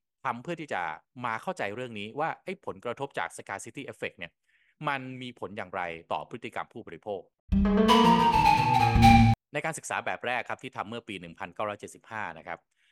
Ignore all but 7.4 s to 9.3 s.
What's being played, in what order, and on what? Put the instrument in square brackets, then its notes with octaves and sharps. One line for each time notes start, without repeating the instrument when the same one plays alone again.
[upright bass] G3
G#3
A3
[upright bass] A#3 [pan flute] B5
[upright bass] F3 [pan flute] A#5
[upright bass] D#3 [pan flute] A#5
[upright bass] D#3 [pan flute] A5
[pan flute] G#5
[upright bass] B2 [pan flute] A5
[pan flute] G5
[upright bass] A#2 [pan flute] G#5
[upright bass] A#2
[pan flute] G5
[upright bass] A2